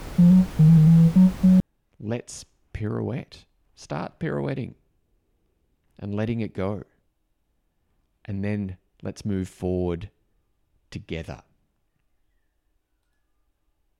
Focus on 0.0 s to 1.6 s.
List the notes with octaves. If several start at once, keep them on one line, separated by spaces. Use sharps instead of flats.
F3
F#3
D#3
E3
D#3
E3
F#3
F#3